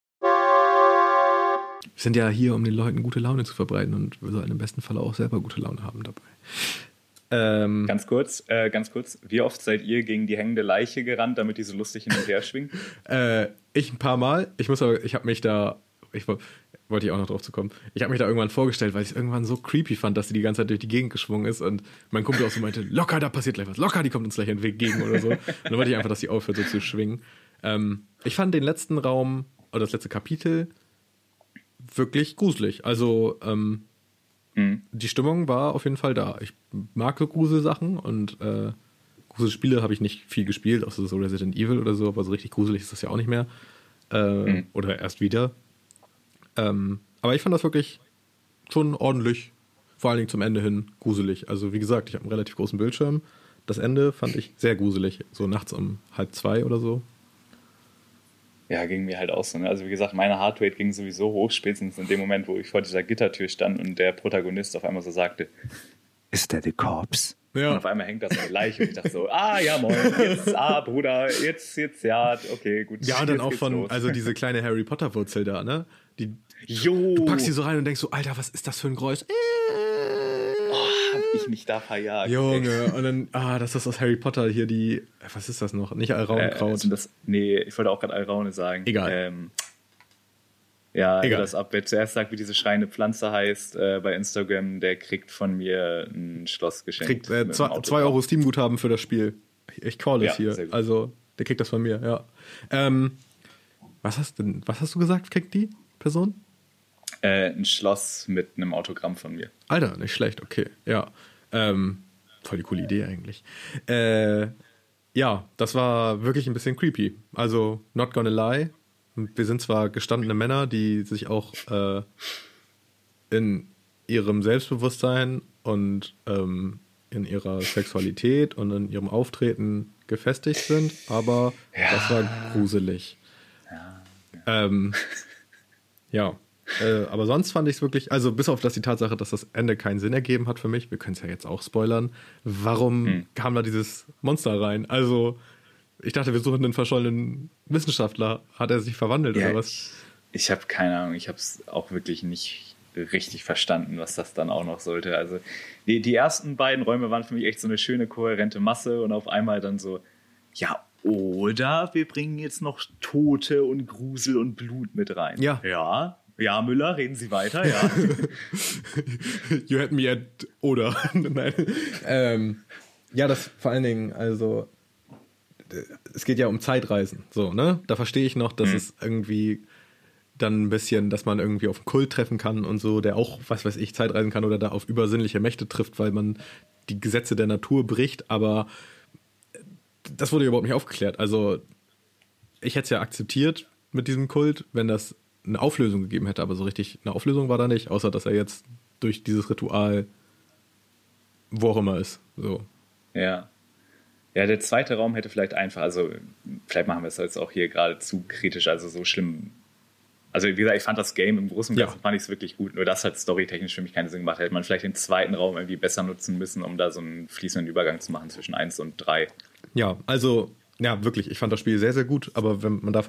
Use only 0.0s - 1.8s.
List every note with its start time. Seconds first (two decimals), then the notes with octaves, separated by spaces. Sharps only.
0.23 F4 G4 C#5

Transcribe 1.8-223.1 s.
Wir sind ja hier, um den Leuten gute Laune zu verbreiten und wir sollen im besten Fall auch selber gute Laune haben dabei. Ähm, Ganz kurz, äh, ganz kurz, wie oft seid ihr gegen die hängende Leiche gerannt, damit die so lustig hin und her schwingt? Äh, ich ein paar Mal. Ich muss aber, ich habe mich da, ich woll- wollte ich auch noch drauf zu kommen. Ich habe mich da irgendwann vorgestellt, weil ich es irgendwann so creepy fand, dass sie die ganze Zeit durch die Gegend geschwungen ist und mein Kumpel auch so meinte, locker, da passiert gleich was, locker, die kommt uns gleich entgegen oder so. Und dann wollte ich einfach, dass sie aufhört, so zu schwingen. Ähm, ich fand den letzten Raum oder das letzte Kapitel wirklich gruselig. Also ähm, Mhm. die Stimmung war auf jeden Fall da. Ich mag so Gruselsachen und äh, Gruselspiele habe ich nicht viel gespielt, außer so Resident Evil oder so, aber so richtig gruselig ist das ja auch nicht mehr. Äh, Oder erst wieder. Ähm, aber ich fand das wirklich schon ordentlich, vor allen Dingen zum Ende hin gruselig. Also wie gesagt, ich habe einen relativ großen Bildschirm. Das Ende fand ich sehr gruselig, so nachts um halb zwei oder so. Ja, ging mir halt auch so. Ne? Also wie gesagt, meine Heartrate ging sowieso hoch, spätestens in dem Moment, wo ich vor dieser Gittertür stand und der Protagonist auf einmal so sagte, Ist der the corpse? und auf einmal hängt da so eine Leiche und ich dachte so, ah ja moin, jetzt, ah Bruder, jetzt, jetzt, ja, okay, gut. Ja, und dann auch von, los. also diese kleine Harry Potter Wurzel da, ne? Die, Jo, du packst sie so rein und denkst so, Alter, was ist das für ein Geräusch? hab ich mich da verjagt. Junge, und dann, ah, das ist aus Harry Potter hier die, äh, was ist das noch? Nicht Äh, Alraunkraut. sind das, nee, ich wollte auch gerade Alraune sagen. Egal. Ähm, ja, Egal. Egal. das ab. Wer zuerst sagt, wie diese schreiende Pflanze heißt äh, bei Instagram, der kriegt von mir ein Schloss geschenkt. kriegt äh, zwei, zwei Euro Steam-Guthaben für das Spiel. Ich, ich call es Ja, hier. Also, der kriegt das von mir, ja. Ähm, was hast denn, was hast du gesagt, kriegt die Person? Äh, ein Schloss mit einem Autogramm von mir. Alter, nicht schlecht, okay, ja. Ähm, voll die coole Idee eigentlich. Äh, ja, das war wirklich ein bisschen creepy. Also, not gonna lie. Wir sind zwar gestandene Männer, die sich auch äh, in ihrem Selbstbewusstsein und ähm, in ihrer Sexualität und in ihrem Auftreten gefestigt sind, aber ja. das war gruselig. Ja. Ähm, ja. Äh, aber sonst fand ich es wirklich, also bis auf das die Tatsache, dass das Ende keinen Sinn ergeben hat für mich, wir können es ja jetzt auch spoilern, warum hm. kam da dieses Monster rein? Also, ich dachte, wir suchen einen verschollenen Wissenschaftler. Hat er sich verwandelt ja, oder was? Ich, ich habe keine Ahnung, ich habe es auch wirklich nicht richtig verstanden, was das dann auch noch sollte. Also die, die ersten beiden Räume waren für mich echt so eine schöne, kohärente Masse und auf einmal dann so, ja, oder wir bringen jetzt noch Tote und Grusel und Blut mit rein. Ja. Ja, ja, Müller, reden Sie weiter, ja. you had me at oder. Nein. Ähm, ja, das vor allen Dingen, also es geht ja um Zeitreisen, so, ne? Da verstehe ich noch, dass mhm. es irgendwie dann ein bisschen, dass man irgendwie auf einen Kult treffen kann und so, der auch, was weiß ich, Zeitreisen kann oder da auf übersinnliche Mächte trifft, weil man die Gesetze der Natur bricht, aber das wurde überhaupt nicht aufgeklärt. Also ich hätte es ja akzeptiert mit diesem Kult, wenn das eine Auflösung gegeben hätte, aber so richtig eine Auflösung war da nicht, außer dass er jetzt durch dieses Ritual wo auch immer ist. So. Ja. Ja, der zweite Raum hätte vielleicht einfach, also vielleicht machen wir es jetzt auch hier gerade zu kritisch, also so schlimm also wie gesagt, ich fand das Game im Großen und Ganzen ja. fand ich es wirklich gut. Nur das hat storytechnisch für mich keinen Sinn gemacht. Hätte man vielleicht den zweiten Raum irgendwie besser nutzen müssen, um da so einen fließenden Übergang zu machen zwischen 1 und 3. Ja, also ja, wirklich, ich fand das Spiel sehr, sehr gut, aber wenn, man darf